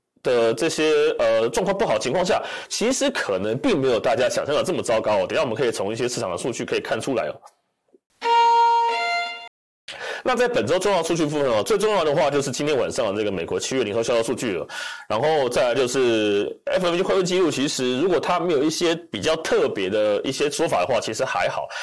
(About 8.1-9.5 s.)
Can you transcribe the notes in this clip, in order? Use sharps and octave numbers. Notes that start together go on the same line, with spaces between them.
A#4
F5